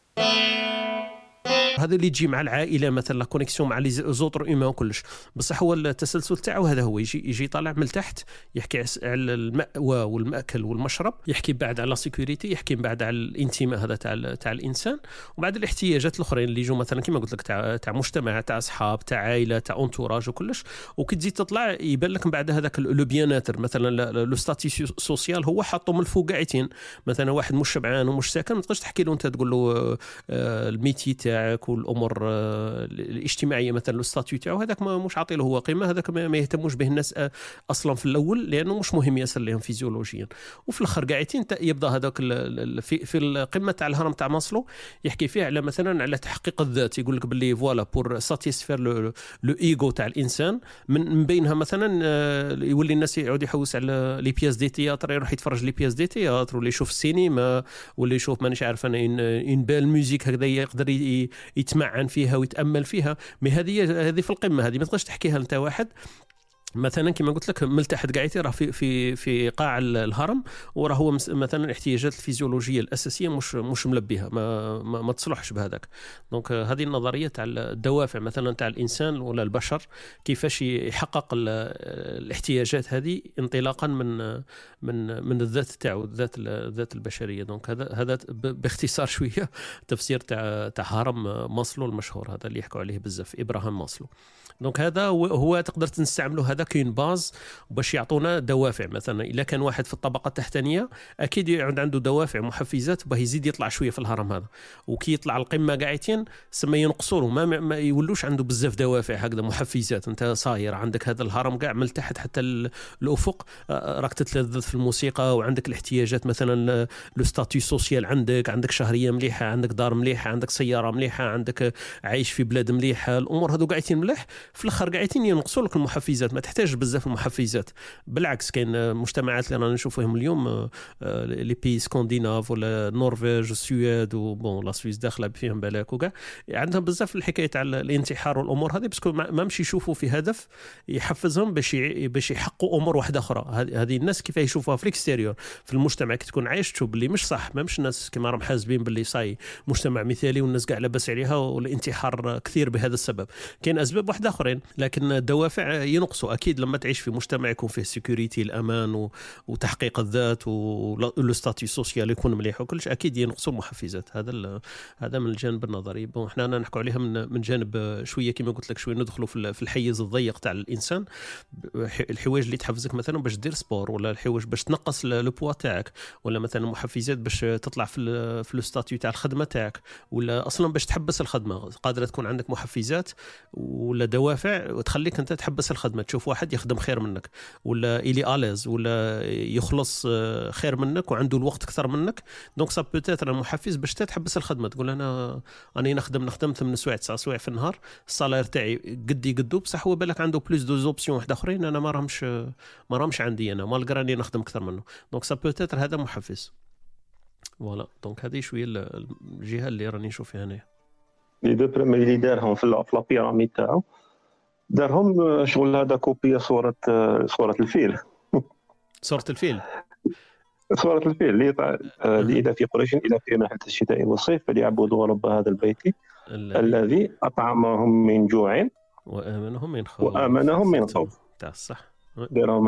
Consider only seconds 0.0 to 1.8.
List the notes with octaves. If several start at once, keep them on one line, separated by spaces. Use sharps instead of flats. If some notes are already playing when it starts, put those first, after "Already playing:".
A3 B3
B3 C4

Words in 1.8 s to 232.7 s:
هذه اللي تجي مع العائلة. مثلا la connexion مع les autres humains وكلش بصح هو التسلسل تاعو هذا هو يجي يجي طالع من تحت يحكي على المأوى والمأكل والمشرب يحكي بعد على sécurité يحكي بعد على الانتماء هذا تاع تاع الإنسان وبعد الاحتياجات الأخرين اللي يجوا مثلا كما قلت لك تاع تاع مجتمع تاع أصحاب تاع عائلة تاع entourage وكلش. وكي تزيد تطلع يبان لك من بعد هذاك le bien-être مثلا le statut social هو حاطه من الفوق قاعدين مثلا واحد مش شبعان ومش ساكن ما تقدرش تحكي له أنت تقول له آه، ال métier تاعك والأمور آه، الاجتماعية مثلا le statut تاعو هذاك مش عاطي له هو قيمة هذاك ما يهتموش به الناس آه، أصلا في الأول لأنه مش مهم ياسر لهم فيزيولوجيا. وفي الآخر قاعدين يبدأ هذاك في في القمة تاع الهرم تاع ماسلو يحكي فيه على مثلا على تحقيق الذات. يقول لك باللي voilà pour satisfaire l' ايغو تاع الإنسان من بينها مثلا يولي الناس يعود يحوس على les pièces de théâtre يروح يتفرج les pièces de théâtre ولا يشوف السينما ولا يشوف مانيش عارف أنا une belle musique هكذا يقدر يتمعن فيها ويتأمل فيها. mais هذه هذه في القمة هذه ما تقدرش تحكيها أنت واحد. مثلا كما قلت لك ملتحد قاعدتي راه في في في قاع الهرم وراه هو مثلا الاحتياجات الفيزيولوجية الأساسية مش مش ملبيها ما ما, ما تصلحش بهذاك. donc هذه النظرية تاع الدوافع مثلا تاع الإنسان ولا البشر كيفاش يحقق الاحتياجات هذه انطلاقا من من من الذات تاعو الذات الذات البشرية. donc هذا هذا باختصار شوية تفسير تاع تاع هرم ماسلو المشهور هذا اللي يحكوا عليه بزاف ابراهام ماسلو. donc هذا هو تقدر تستعمله هذا كاين base باش يعطونا دوافع. مثلا اذا كان واحد في الطبقة التحتانية أكيد يعود عنده دوافع محفزات باه يزيد يطلع شوية في الهرم هذا. وكي يطلع القمة قاعدين سما ينقصوا له ما, ما يولوش عنده بزاف دوافع هكذا محفزات. أنت صاير عندك هذا الهرم كاع من تحت حتى الفوق راك تتلذذ في الموسيقى وعندك الاحتياجات. مثلا le statut social عندك عندك شهرية مليحة عندك دار مليحة عندك سيارة مليحة عندك عايش في بلاد مليحة. الأمور هذو قاعدين مليح في الأخر قاعدين ينقصوا لك المحفزات. ما تحتاج بزاف المحفزات. بالعكس كاين مجتمعات اللي رانا نشوفهم اليوم آه، آه، les pays scandinaves ولا النرويج والسويد و bon la Suisse داخلة فيهم بالك وكاع عندهم بزاف الحكاية تاع الانتحار والأمور هذه parce que ما مش يشوفوا في هدف يحفزهم باش باش يحققوا أمور واحدة أخرى. هذه الناس كيف يشوفوها في ال extérieur في المجتمع كي تكون عايش تشوف باللي مش صح. ما مش الناس كما راهم حاسبين باللي صاي مجتمع مثالي والناس كاع لاباس عليها والانتحار كثير بهذا السبب. كاين أسباب واحدة أخرين لكن الدوافع ينقصوا. أكيد لما تعيش في مجتمع يكون فيه sécurité الأمان و... وتحقيق الذات و le statut social يكون مليح وكلش أكيد ينقصوا المحفزات هذا ال... هذا من الجانب النظري. bon إحنا نحكوا عليها من من جانب شوية كما قلت لك شوية. ندخلوا في الحيز الضيق تاع الإنسان. الحوايج اللي تحفزك مثلا باش دير sport ولا الحوايج باش تنقص le poids تاعك ولا مثلا محفزات باش تطلع في في le statut تاع الخدمة تاعك ولا أصلا باش تحبس الخدمة. قادرة تكون عندك محفزات ولا دوافع وتخليك أنت تحبس الخدمة. تشوف واحد يخدم خير منك ولا il est à l'aise ولا يخلص آه، خير منك وعنده الوقت أكثر منك. donc ça peut être محفز باش تحبس الخدمة. تقول أنا راني نخدم نخدم 8 سوايع 9 سوايع في النهار. ال salaire تاعي قدي قدو بصح هو بالك عنده plus d'options واحد آخرين أنا ما راهمش ما راهمش عندي أنا. malgré راني نخدم أكثر منه. donc ça peut être هذا محفز. voilà donc هذه شوية الجهة اللي راني نشوف فيها هنايا. les deux premiers اللي دارهم في la pyramide تاعو دارهم شغل هذا copie صورة صورة الفيل. صورة الفيل؟ صورة الفيل اللي إذا في قريش إذا في مرحلة الشتاء والصيف فليعبدوا رب هذا البيت الذي أطعمهم من جوع وآمنهم من خوف. وآمنهم من خوف. تاع الصح. ديرهم